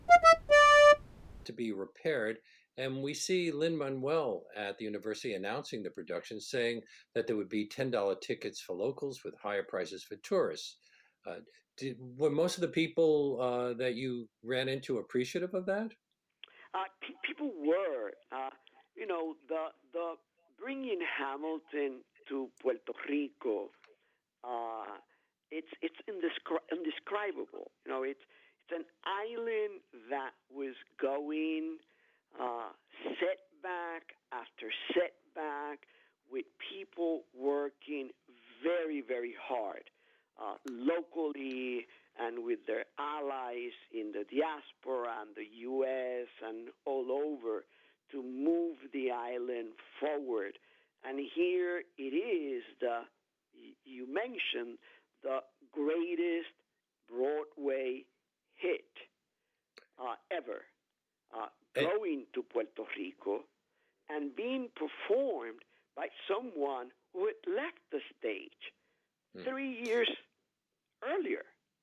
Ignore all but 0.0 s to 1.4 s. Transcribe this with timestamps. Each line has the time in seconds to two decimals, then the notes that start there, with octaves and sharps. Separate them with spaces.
0.10 F5
0.24 E5
0.51 D5